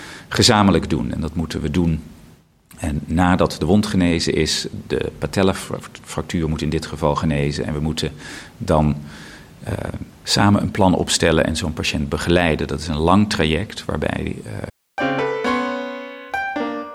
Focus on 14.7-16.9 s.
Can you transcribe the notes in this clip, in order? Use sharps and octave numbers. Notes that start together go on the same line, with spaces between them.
C#3 C4 D5 G5
A4 B4
B3 C#4 C#5 C6
G5
A#3 D4